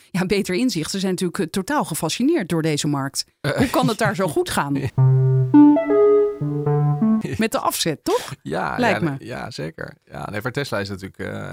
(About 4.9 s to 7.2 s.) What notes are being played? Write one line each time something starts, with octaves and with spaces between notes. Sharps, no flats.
C3
D4
E5
G#4
D3
D3
A3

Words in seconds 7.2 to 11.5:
met de afzet, toch? Ja, lijkt ja, me. Ja, zeker. Ja, nee, voor Tesla is het natuurlijk